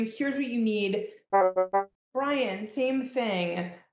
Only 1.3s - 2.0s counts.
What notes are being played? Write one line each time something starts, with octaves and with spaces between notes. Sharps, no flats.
G3
F#3
F#3
G3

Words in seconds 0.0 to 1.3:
Here's what you need.